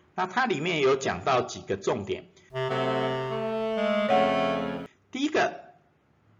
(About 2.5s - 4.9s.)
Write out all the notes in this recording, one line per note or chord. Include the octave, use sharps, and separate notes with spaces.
C3
C3 F#3 A3 C4
A3
G#3
F2 C#3 A3 C#5 F#5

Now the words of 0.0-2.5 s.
那它里面有讲到几个重点。